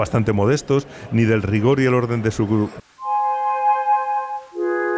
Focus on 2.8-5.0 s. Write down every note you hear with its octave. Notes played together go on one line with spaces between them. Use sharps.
C5 G#5 C6
F4 G#4 B4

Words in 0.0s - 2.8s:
bastante modestos, ni del rigor y el orden de su